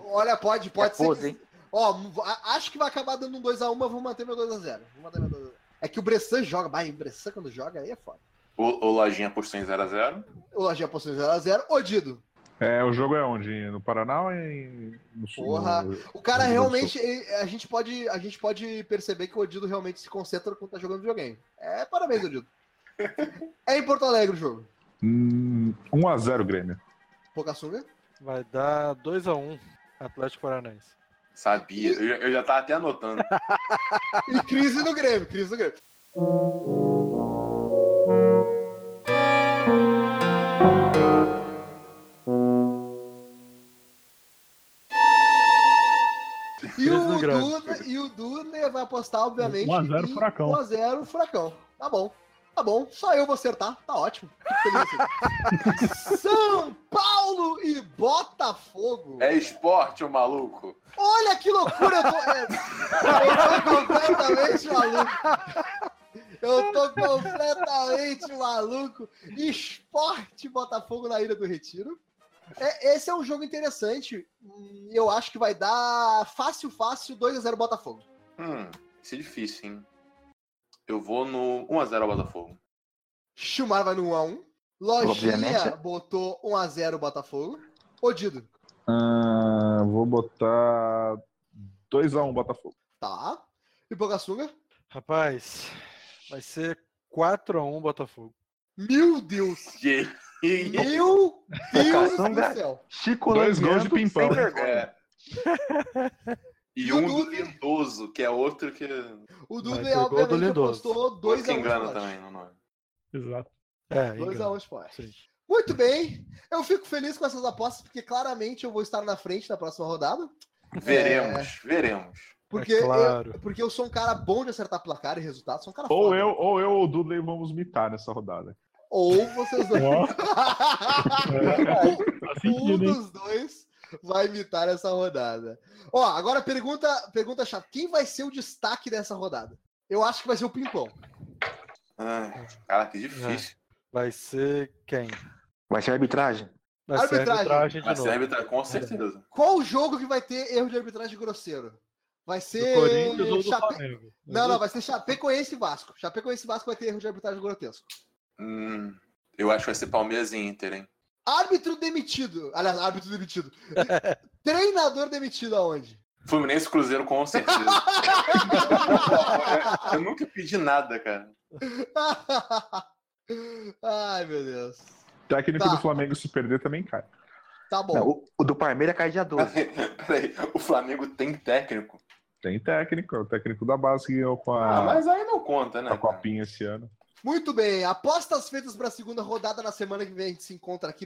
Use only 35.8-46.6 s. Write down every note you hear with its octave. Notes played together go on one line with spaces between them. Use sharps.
E3 F3 C#5
B2 D3 G3 B3 F4 G#4
A#1 A#2
F#4 A#4 C5 C#5
A2 F#3 A#4
B2 C#4 D5
A#3 C4
F3
G1 F#4
D#3 A4
B2
A5 A#5